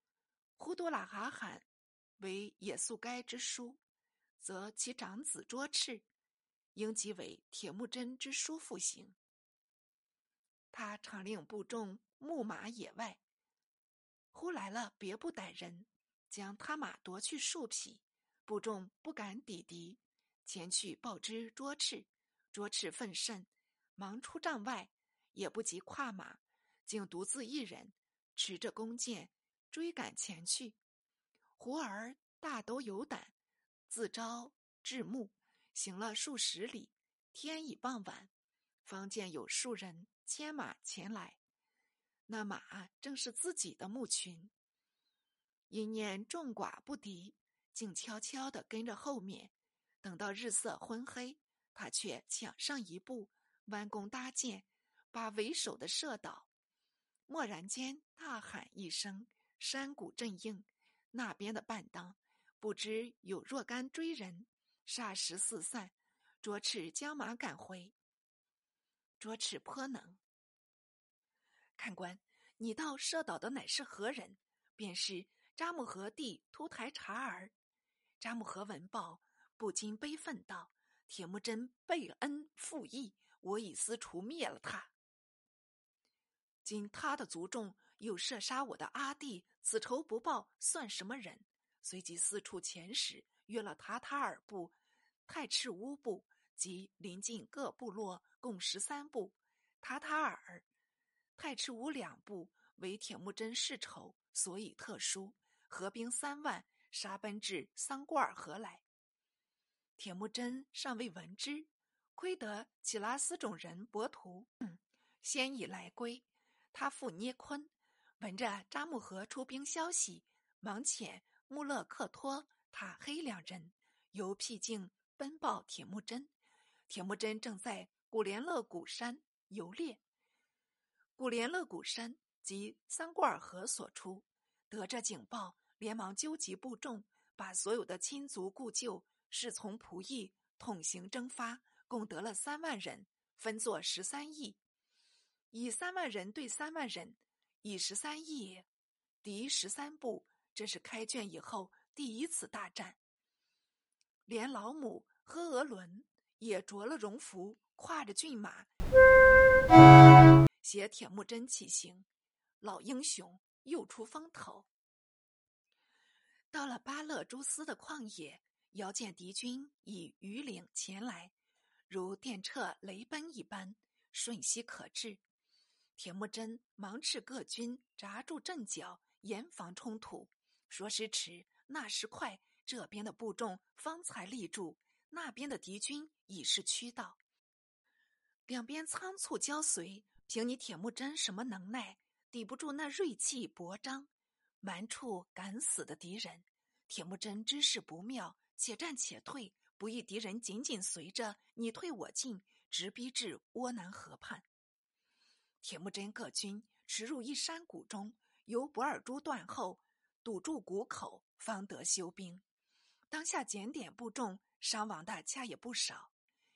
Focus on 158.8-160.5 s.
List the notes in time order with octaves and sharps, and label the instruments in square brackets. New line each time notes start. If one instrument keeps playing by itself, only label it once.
[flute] C5
[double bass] C#3 E4 [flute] F#5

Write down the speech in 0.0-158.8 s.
呼都拉哈罕。为也速该之书，则其长子卓赤应即为铁木真之叔父行。他常令部众牧马野外，忽来了别部歹人，将他马夺去数匹，部众不敢抵敌，前去报知卓赤。卓赤愤甚，忙出帐外，也不及跨马，竟独自一人持着弓箭追赶前去。胡儿大都有胆，自招至暮，行了数十里，天已傍晚，方见有数人牵马前来。那马正是自己的牧群，因念众寡不敌，竟悄悄地跟着后面。等到日色昏黑，他却抢上一步，弯弓搭箭，把为首的射倒。蓦然间，大喊一声，山谷震应。那边的半当，不知有若干追人，霎时四散。卓赤将马赶回。卓赤颇能。看官，你道射倒的乃是何人？便是扎木合弟秃台察儿。扎木合闻报，不禁悲愤道：“铁木真背恩负义，我已私除灭了他。今他的族众又射杀我的阿弟。”此仇不报算什么人？随即四处遣使，约了塔塔尔部、泰赤乌部及邻近各部落共十三部。塔塔尔、泰赤乌两部为铁木真世仇，所以特殊，合兵三万，杀奔至桑古尔河来。铁木真尚未闻之，亏得起拉斯种人伯图先已来归，他父捏坤。闻着扎木合出兵消息，忙遣穆勒克托、塔黑两人由僻静奔报铁木真。铁木真正在古连勒古山游猎，古连勒古山即桑古尔河所出。得着警报，连忙纠集部众，把所有的亲族故旧、侍从仆役统行征发，共得了三万人，分作十三邑，以三万人对三万人。以十三亿，敌十三部。这是开卷以后第一次大战。连老母和额伦也着了戎服，跨着骏马，